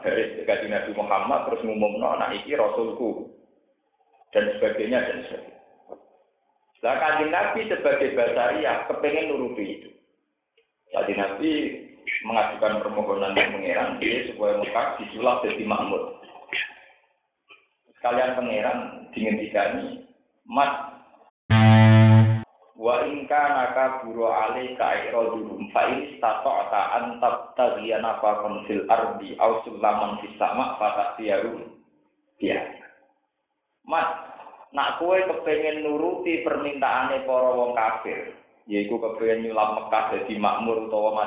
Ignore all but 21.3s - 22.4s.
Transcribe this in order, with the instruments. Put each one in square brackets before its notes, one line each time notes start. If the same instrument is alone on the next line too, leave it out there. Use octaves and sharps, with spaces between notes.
[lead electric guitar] A2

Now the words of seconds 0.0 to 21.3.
dari gaji Nabi Muhammad terus ngumumno anak iki Rasulku dan sebagainya dan sebagainya. Nah Nabi sebagai basaria kepengen nuruti itu. Jadi Nabi mengajukan permohonan ke pangeran dia supaya Mekah disulap jadi makmur. Sekalian pangeran dingendikani Mat